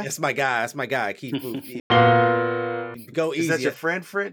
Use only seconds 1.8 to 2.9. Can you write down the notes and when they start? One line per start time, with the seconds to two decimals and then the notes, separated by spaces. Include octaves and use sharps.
1.90 A#2 B3 F#4 F5 G7